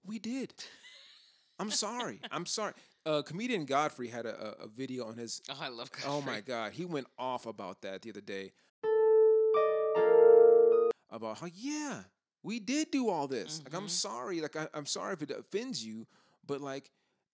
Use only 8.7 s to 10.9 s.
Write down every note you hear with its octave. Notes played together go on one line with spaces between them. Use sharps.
A4
D5 D#5 D6
A#3 F4 A4 A#5
D#6